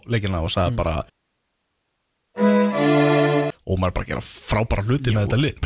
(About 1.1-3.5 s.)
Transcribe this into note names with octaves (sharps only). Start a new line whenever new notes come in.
G#3 E4 B4
D3 D4 F4 E5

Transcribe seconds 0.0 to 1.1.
leikina og sagði bara,